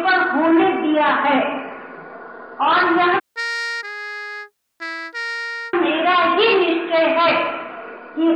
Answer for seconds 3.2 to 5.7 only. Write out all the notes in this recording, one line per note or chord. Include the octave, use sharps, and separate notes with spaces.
A#4
G#4
E4
A#4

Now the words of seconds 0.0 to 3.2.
पर होने दिया है। और यह